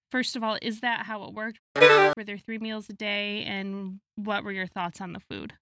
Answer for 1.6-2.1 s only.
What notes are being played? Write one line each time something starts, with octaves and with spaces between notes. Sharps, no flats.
C#3
D3 B4
A4
G4